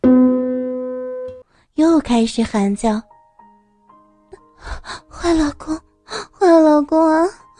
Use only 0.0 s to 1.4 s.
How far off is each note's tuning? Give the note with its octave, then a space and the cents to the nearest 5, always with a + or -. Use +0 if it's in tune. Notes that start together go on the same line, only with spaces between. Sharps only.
B3 +45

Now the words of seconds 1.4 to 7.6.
又开始喊叫：“坏老公，坏老公啊，